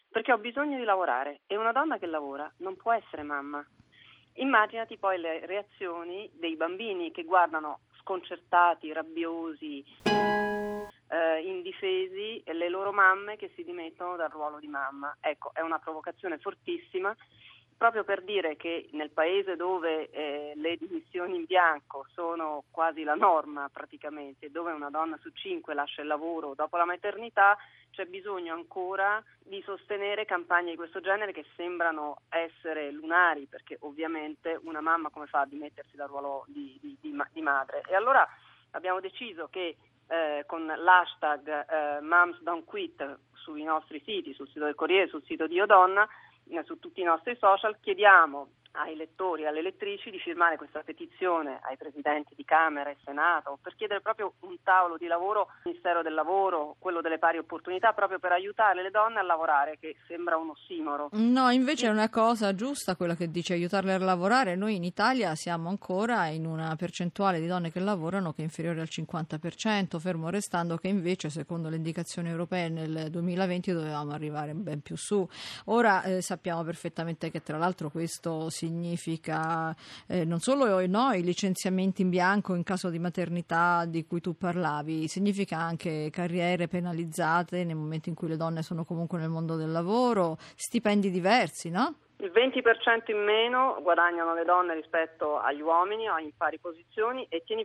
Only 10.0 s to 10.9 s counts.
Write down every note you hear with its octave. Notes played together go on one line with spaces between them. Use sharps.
G#3 G#5 B5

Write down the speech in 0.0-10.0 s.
perché ho bisogno di lavorare e una donna che lavora non può essere mamma. Immaginati poi le reazioni dei bambini che guardano sconcertati, rabbiosi,